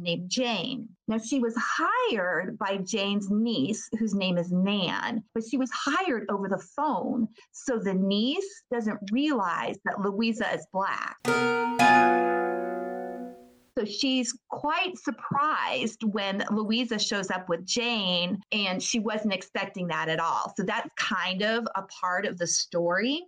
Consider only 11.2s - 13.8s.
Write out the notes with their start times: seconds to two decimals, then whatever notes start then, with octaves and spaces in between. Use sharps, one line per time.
11.25 B3 A#4
11.79 F#3 B3 F4 G#5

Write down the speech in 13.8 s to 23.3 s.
So she's quite surprised when Louisa shows up with Jane, and she wasn't expecting that at all. So that's kind of a part of the story.